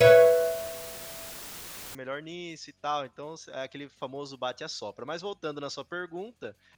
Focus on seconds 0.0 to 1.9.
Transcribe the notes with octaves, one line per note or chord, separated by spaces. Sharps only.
B4 C#5 E5